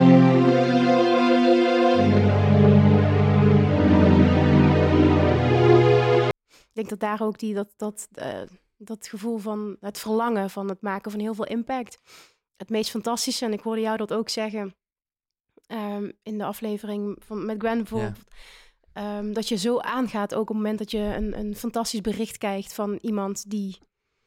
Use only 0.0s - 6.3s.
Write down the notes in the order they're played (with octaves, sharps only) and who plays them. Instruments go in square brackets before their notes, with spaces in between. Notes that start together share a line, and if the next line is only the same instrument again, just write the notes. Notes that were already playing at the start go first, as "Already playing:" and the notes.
Already playing: [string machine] C3 F3 C4 G4
B3 F4 C5 F5
G2 D3 G#3
F2 D3 G3 B3 D#4
B2 B3 F4 G#4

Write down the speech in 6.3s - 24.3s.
Ik denk dat daar ook die, dat, dat, uh, dat gevoel van het verlangen van het maken van heel veel impact. Het meest fantastische, en ik hoorde jou dat ook zeggen um, in de aflevering van, met Gwen bijvoorbeeld. Ja. Um, dat je zo aangaat, ook op het moment dat je een, een fantastisch bericht krijgt van iemand die